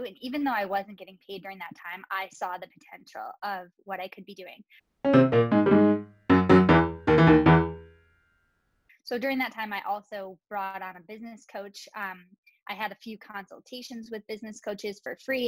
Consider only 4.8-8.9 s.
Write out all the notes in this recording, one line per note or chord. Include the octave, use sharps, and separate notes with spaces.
C#4
C3 C4
A#2 A#3
G#2 G#3
G3
G#2 G#3
F#2 F#3
F#2 F#3
E2 E3
D#2 D#3
E3
D#2 D#3
E2 E3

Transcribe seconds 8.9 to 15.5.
So during that time, I also brought on a business coach. Um, I had a few consultations with business coaches for free.